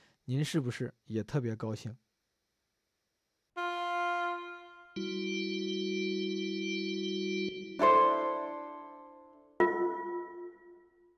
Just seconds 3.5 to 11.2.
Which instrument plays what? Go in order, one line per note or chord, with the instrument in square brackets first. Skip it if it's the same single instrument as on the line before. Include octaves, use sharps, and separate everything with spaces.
[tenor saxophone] F4
[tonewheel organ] G3 E4 F#4
[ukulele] D4 E4 A4 C5
[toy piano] F4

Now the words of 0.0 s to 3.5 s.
您是不是也特别高兴？